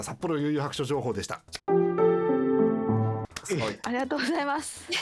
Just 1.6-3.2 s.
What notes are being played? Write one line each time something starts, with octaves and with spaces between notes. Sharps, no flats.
F3 G4
F3 A4
C4
A3
A2